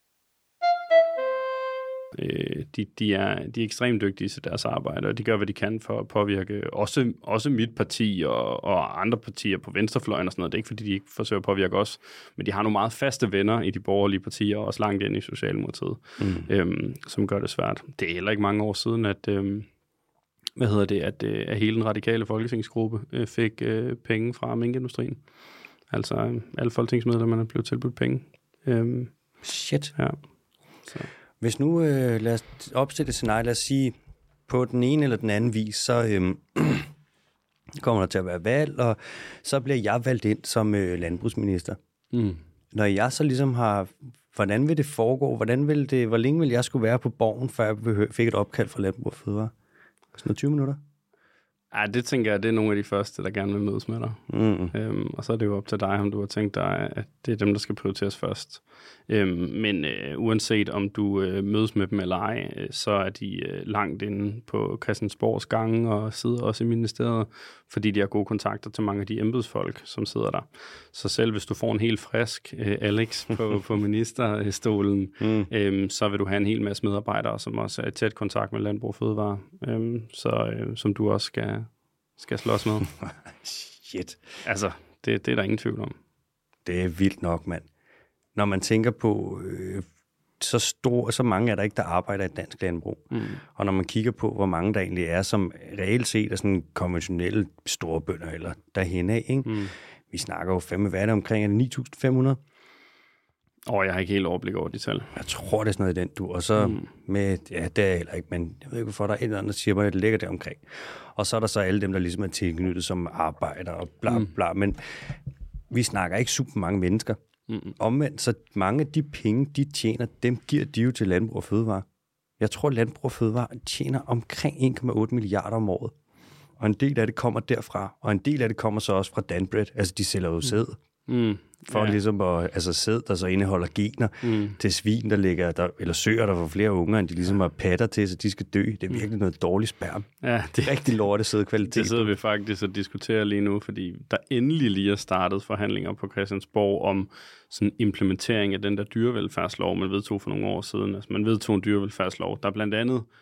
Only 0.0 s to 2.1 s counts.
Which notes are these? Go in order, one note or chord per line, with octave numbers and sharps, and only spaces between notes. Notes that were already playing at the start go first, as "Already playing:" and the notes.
F5
E5
C5